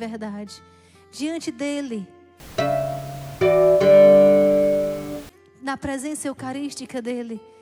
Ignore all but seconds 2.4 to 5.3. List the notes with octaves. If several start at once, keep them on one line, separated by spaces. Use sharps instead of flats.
C#3 E5
E3 F#4 D5
D3 G3